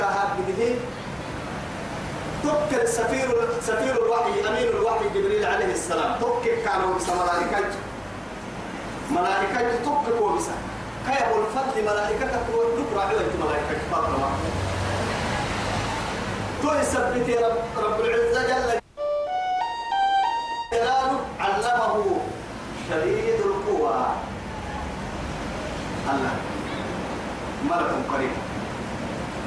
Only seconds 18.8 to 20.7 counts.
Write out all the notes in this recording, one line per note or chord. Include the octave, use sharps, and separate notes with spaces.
D5
F#5
A#5
G5
A#5